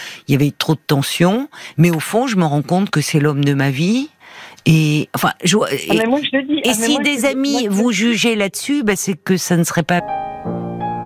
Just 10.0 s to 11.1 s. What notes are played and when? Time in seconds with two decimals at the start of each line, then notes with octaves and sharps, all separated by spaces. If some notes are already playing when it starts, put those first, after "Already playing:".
Already playing: E2 C#3 D#5 G#5
10.08 G5
10.44 A#1 A#2 F3
10.80 G#5